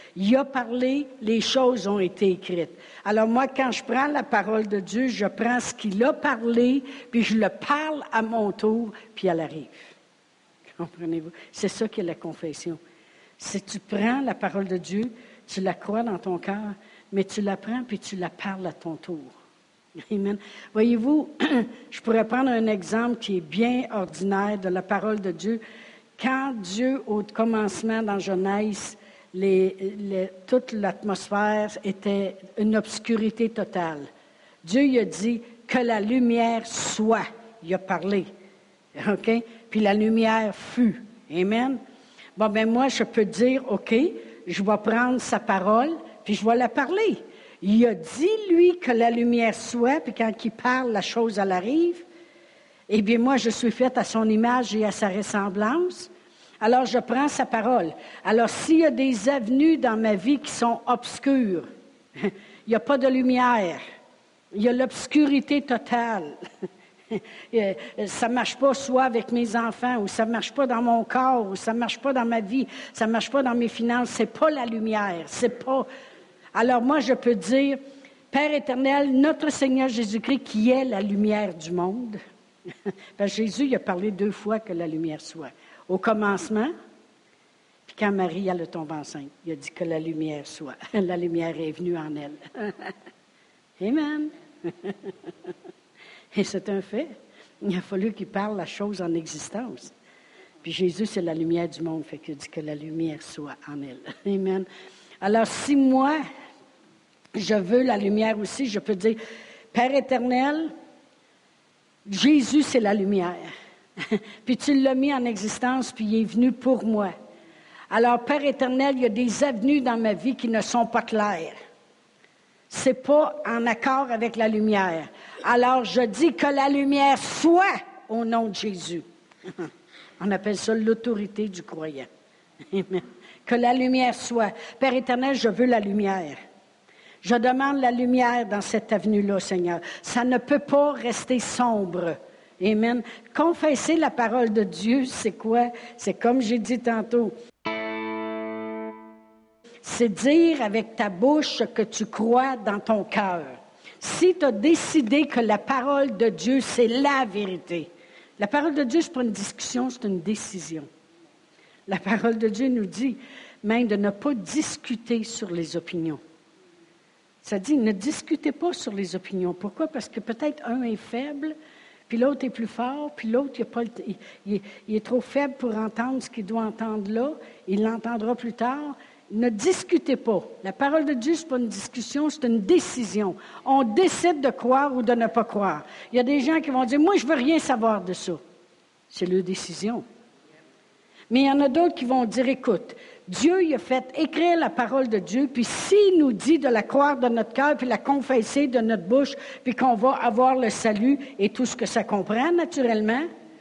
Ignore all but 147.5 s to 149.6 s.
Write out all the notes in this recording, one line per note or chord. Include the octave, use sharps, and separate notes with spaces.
A3 E4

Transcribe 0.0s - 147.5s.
Il a parlé, les choses ont été écrites. Alors moi, quand je prends la parole de Dieu, je prends ce qu'il a parlé, puis je le parle à mon tour, puis elle arrive. Comprenez-vous? C'est ça qui est la confession. Si tu prends la parole de Dieu, tu la crois dans ton cœur, mais tu la prends, puis tu la parles à ton tour. Amen. Voyez-vous, je pourrais prendre un exemple qui est bien ordinaire de la parole de Dieu. Quand Dieu, au commencement dans Genèse, toute l'atmosphère était une obscurité totale. Dieu il a dit que la lumière soit. Il a parlé. OK? Puis la lumière fut. Amen? Bon, ben moi, je peux dire, OK, je vais prendre sa parole, puis je vais la parler. Il a dit, lui, que la lumière soit, puis quand il parle, la chose, elle arrive. Eh bien, moi, je suis faite à son image et à sa ressemblance. Alors, je prends sa parole. Alors, s'il y a des avenues dans ma vie qui sont obscures, il n'y a pas de lumière. Il y a l'obscurité totale. ça ne marche pas soit avec mes enfants, ou ça ne marche pas dans mon corps, ou ça ne marche pas dans ma vie, ça ne marche pas dans mes finances. C'est pas la lumière. C'est pas. Alors moi, je peux dire, Père éternel, notre Seigneur Jésus-Christ, qui est la lumière du monde, Jésus il a parlé deux fois que la lumière soit. Au commencement, puis quand Marie elle tombe enceinte, il a dit que la lumière soit. La lumière est venue en elle. Amen. Et c'est un fait. Il a fallu qu'il parle la chose en existence. Puis Jésus, c'est la lumière du monde, fait qu'il dit que la lumière soit en elle. Amen. Alors, si moi, je veux la lumière aussi, je peux dire, Père éternel, Jésus, c'est la lumière. puis tu l'as mis en existence, puis il est venu pour moi. Alors, Père éternel, il y a des avenues dans ma vie qui ne sont pas claires. C'est pas en accord avec la lumière. Alors, je dis que la lumière soit au nom de Jésus. On appelle ça l'autorité du croyant. Que la lumière soit. Père éternel, je veux la lumière. Je demande la lumière dans cette avenue-là, Seigneur. Ça ne peut pas rester sombre. Amen. Confesser la parole de Dieu, c'est quoi? C'est comme j'ai dit tantôt,